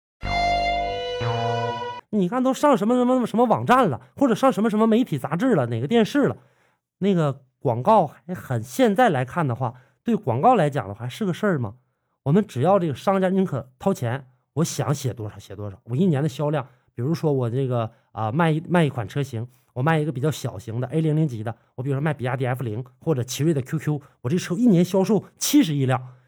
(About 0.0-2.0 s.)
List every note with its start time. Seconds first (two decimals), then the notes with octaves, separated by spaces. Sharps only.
0.23 G1 F5
0.78 B4
1.21 A#2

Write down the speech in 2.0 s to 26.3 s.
你看都上什么什么什么网站了，或者上什么什么媒体杂志了，哪个电视了，那个广告还很。现在来看的话，对广告来讲的话是个事儿吗？我们只要这个商家宁可掏钱，我想写多少写多少。我一年的销量，比如说我这个啊卖一卖一款车型。我卖一个比较小型的 A 零零级的，我比如说卖比亚迪 F 零或者奇瑞的 QQ，我这车一年销售七十亿辆，